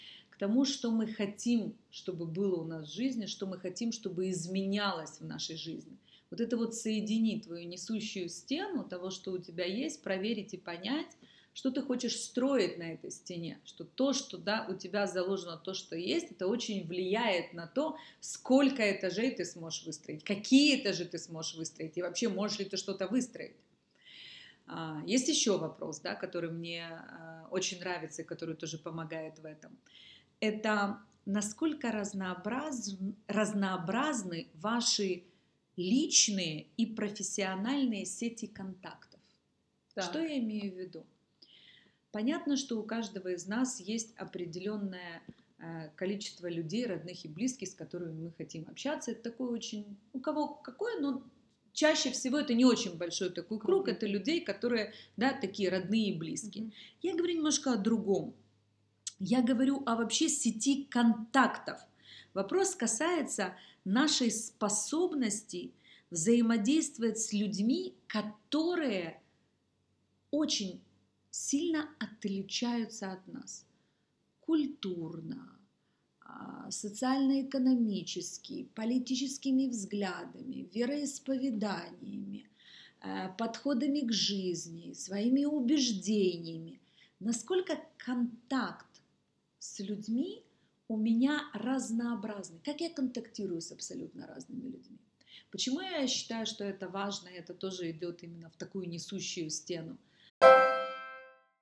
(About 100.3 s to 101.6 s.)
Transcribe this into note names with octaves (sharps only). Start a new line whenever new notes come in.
C5 E5 G5